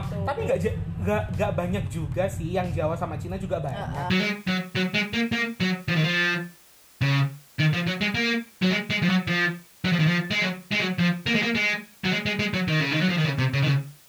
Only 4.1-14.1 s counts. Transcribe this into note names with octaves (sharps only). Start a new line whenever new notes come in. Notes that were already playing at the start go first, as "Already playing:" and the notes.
F#3
G#3
F#3
F#3
G#3
A#3
A#3
F#3
F3
D#3
F3
C#3
D#3
F3
F#3
G#3
A#3
F#3
G#3
G#3
F3
F#3
F3
F#3
F3
D#3
F3
G#3
F#3
G#3
F#3
F3
A#3
G#3
A#3
G#3
F#3
G#3
G#3
G#3
F#3
D#3
C#3
D#3
F#3
F3
D#3
C#3
C3
C#3
D#3
C#3